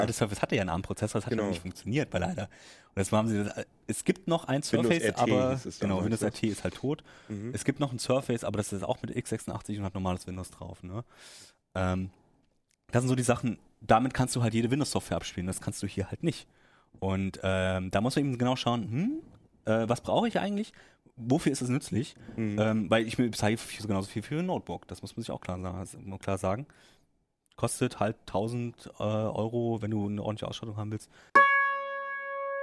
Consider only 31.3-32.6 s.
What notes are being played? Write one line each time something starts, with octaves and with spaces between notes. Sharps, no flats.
C#5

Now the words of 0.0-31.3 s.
alte Surface hatte ja einen ARM-Prozessor, das hat Genau. ja nicht funktioniert, bei leider. Und deswegen haben sie das, es gibt noch ein Surface, RT aber genau, damals, Windows ne? RT ist halt tot. Mhm. Es gibt noch ein Surface, aber das ist auch mit x86 und hat normales Windows drauf. Ne? Ähm, das sind so die Sachen, damit kannst du halt jede Windows-Software abspielen, das kannst du hier halt nicht. Und ähm, da muss man eben genau schauen, hm, äh, was brauche ich eigentlich? Wofür ist es nützlich? Mhm. Ähm, weil ich mir bezahle genauso viel für ein Notebook. Das muss man sich auch klar, sagen- klar sagen. Kostet halt 1000 äh, Euro, wenn du eine ordentliche Ausstattung haben willst.